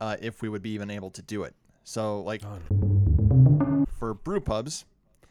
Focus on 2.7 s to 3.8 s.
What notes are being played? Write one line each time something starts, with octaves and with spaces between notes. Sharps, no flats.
G2
G2
D2
G#2
C3
D3
C#4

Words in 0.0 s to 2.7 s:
uh, if we would be even able to do it. So, like Oh.